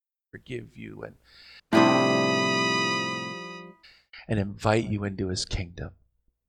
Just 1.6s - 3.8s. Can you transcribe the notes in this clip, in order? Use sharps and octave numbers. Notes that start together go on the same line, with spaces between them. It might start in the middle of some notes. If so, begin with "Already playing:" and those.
A2 C3 F3 G3 D4 E4 B5 D#6